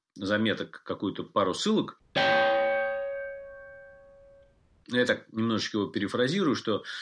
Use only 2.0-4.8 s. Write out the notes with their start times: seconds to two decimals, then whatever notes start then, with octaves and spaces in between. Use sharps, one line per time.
2.17 C#5 D#5 G5